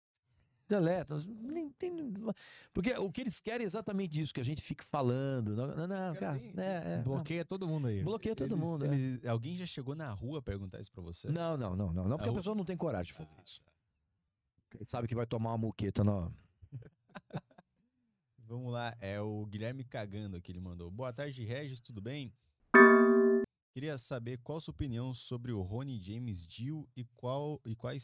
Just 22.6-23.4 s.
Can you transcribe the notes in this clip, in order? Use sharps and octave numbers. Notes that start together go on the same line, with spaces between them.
A#3 B3 G4 A6